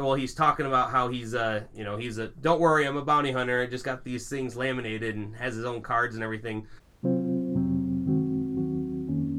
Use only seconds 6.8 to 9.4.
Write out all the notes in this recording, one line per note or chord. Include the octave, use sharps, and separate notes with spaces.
C3 F#3 C4 F4 C5
F2 C3 F#3 C4
F#2 D#3 G#3 C4 F#4
D#2 D#3 F#3 C4 F#4
F2 D#3 A#3 C#4